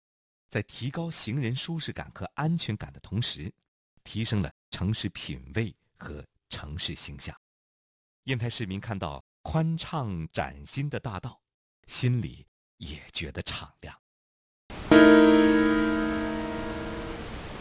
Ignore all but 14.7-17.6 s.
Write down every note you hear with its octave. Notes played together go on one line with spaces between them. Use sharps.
A3 D#4 E4 A#4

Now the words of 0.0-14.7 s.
在提高行人舒适感和安全感的同时，提升了城市品位和城市形象。烟台市民看到宽敞崭新的大道，心里也觉得敞亮。